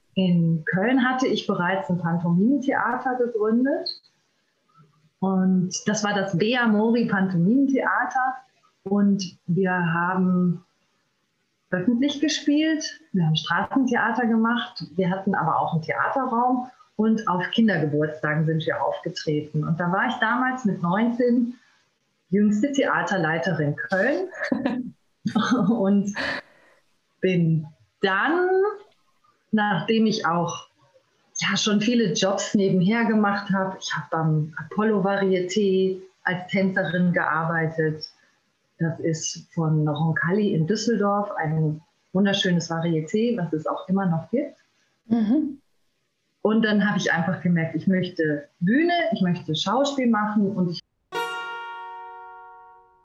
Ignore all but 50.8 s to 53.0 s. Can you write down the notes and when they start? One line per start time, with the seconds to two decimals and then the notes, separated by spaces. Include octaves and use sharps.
51.12 F#4 A#4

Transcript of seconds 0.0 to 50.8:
In Köln hatte ich bereits ein Pantomimentheater gegründet. Und das war das Bea Mori Pantomimentheater. Und wir haben öffentlich gespielt, wir haben Straßentheater gemacht, wir hatten aber auch einen Theaterraum und auf Kindergeburtstagen sind wir aufgetreten. Und da war ich damals mit 19 jüngste Theaterleiterin Köln und bin dann nachdem ich auch ja schon viele Jobs nebenher gemacht habe. Ich habe beim Apollo Varieté als Tänzerin gearbeitet. Das ist von Roncalli in Düsseldorf, ein wunderschönes Varieté, was es auch immer noch gibt. Mhm. Und dann habe ich einfach gemerkt, ich möchte Bühne, ich möchte Schauspiel machen und ich